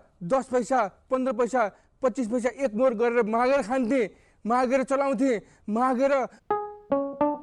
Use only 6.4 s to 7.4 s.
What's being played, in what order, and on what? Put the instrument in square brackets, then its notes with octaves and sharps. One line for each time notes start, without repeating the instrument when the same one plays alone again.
[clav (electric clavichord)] G#4
C#4
D4